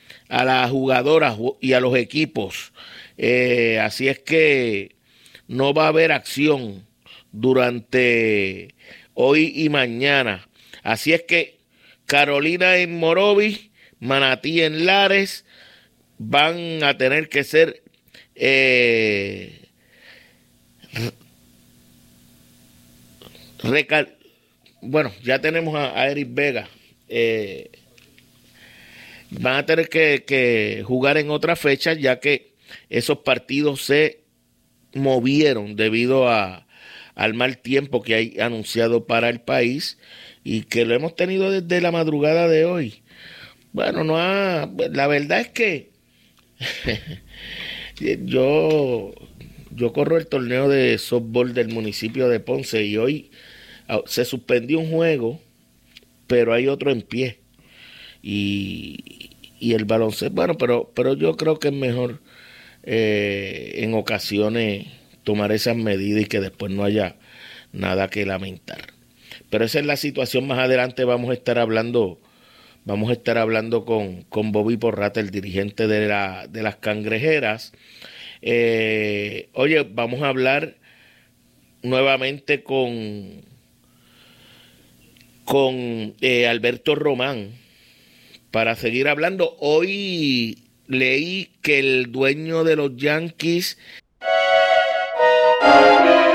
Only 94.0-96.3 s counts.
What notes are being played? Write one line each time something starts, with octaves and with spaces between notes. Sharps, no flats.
C#5 E5 F#5
B4 D#5 A#5
C#4 D4 G#4 C5 D#5 F5
E4 F4 C5 D#5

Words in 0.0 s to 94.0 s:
a las jugadoras y a los equipos. Eh, así es que no va a haber acción durante hoy y mañana. Así es que Carolina en Morovis, Manatí en Lares van a tener que ser bueno, ya tenemos a, Eric Vega. Eh, van a tener que, jugar en otra fecha ya que esos partidos se movieron debido a, al mal tiempo que hay anunciado para el país y que lo hemos tenido desde la madrugada de hoy. Bueno, no ha, la verdad es que yo yo corro el torneo de softball del municipio de Ponce y hoy se suspendió un juego, pero hay otro en pie. Y, y el baloncesto, bueno, pero, pero yo creo que es mejor eh, en ocasiones tomar esas medidas y que después no haya nada que lamentar. Pero esa es la situación. Más adelante vamos a estar hablando, vamos a estar hablando con, con Bobby Porrata, el dirigente de, la, de las cangrejeras. Eh, oye, vamos a hablar nuevamente con, con eh, Alberto Román para seguir hablando. Hoy leí que el dueño de los Yankees